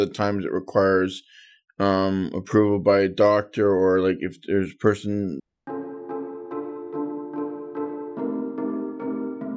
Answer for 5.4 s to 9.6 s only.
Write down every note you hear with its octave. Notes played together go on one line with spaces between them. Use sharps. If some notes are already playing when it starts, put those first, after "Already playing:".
C#4 F4 A4
C#4 F4 A4
D4 F4 A4
D4 F4 A4
D4 F4 A4
D4 F4 A4
A3 C4 D#4 G4 A#4
A3 C4 D#4 G4 A#4
A3 C4 D#4 G4 A#4
A3 C4